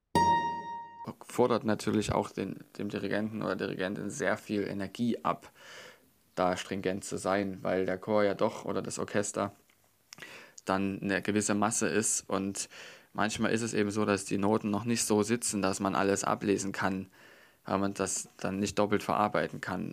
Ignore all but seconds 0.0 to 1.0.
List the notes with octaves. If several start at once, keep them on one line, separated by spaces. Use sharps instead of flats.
A#5